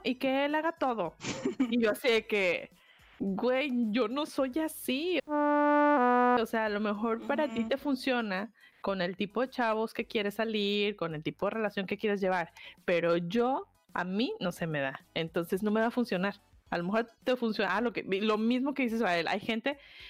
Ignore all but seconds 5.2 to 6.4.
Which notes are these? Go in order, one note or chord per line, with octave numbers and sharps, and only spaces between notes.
D4
B3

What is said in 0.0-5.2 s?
y que él haga todo. y yo así de que, güey, yo no soy así.